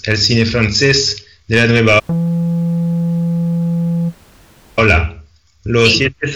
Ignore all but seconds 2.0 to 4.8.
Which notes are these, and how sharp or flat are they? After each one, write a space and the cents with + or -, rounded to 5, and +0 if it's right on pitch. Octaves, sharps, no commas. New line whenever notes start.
E3 +45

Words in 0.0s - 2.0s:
el cine francés de la nueva